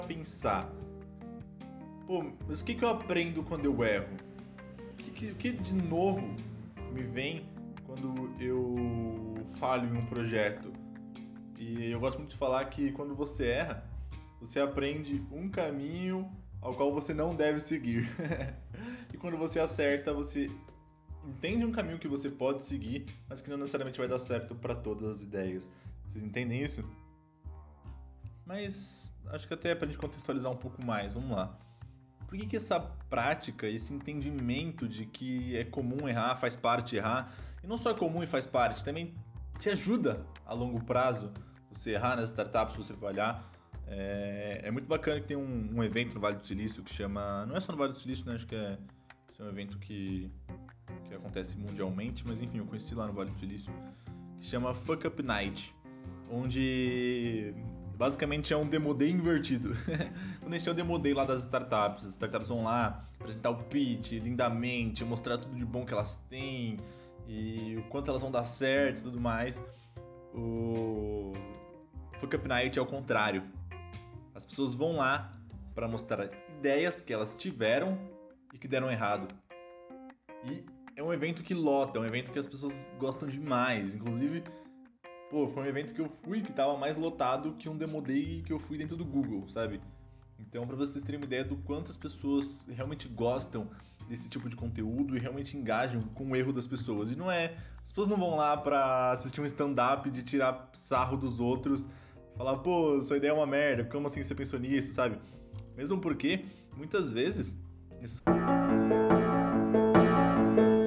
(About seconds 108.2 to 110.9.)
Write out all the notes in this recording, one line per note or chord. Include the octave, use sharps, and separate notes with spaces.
A#1
C#4
A2
A3
A#1
C#4
A2
A3
A#1
C#4
A2
A3